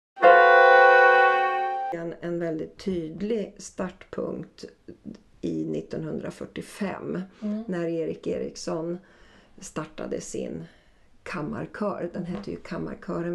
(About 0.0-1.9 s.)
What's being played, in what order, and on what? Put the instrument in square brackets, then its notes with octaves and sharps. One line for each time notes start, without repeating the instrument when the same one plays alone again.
[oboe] F#4 [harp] A4 C5 F5 [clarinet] B4 [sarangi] G5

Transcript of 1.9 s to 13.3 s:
en, en väldigt tydlig startpunkt i 1945 Mm. när Erik Eriksson startade sin kammarkör. Den hette ju Kammarkören